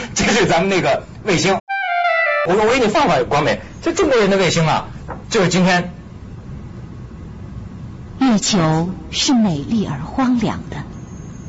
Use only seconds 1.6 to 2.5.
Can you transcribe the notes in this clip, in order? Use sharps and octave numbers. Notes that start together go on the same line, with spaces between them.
G5
F#5
F5
F5
E5
D5